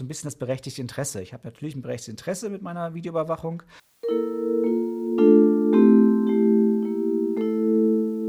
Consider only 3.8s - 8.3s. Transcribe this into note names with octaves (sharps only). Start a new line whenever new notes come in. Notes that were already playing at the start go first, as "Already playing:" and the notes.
A#4
A#3 E4 A4
A#3 F4
A3 D4 F4 A4
A3 C4 E4 G4
A3 E4 G4
A#3 E4
A3 E4 A4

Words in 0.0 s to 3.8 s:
so ein bisschen das berechtigte Interesse. Ich habe natürlich ein berechtigtes Interesse mit meiner Videoüberwachung.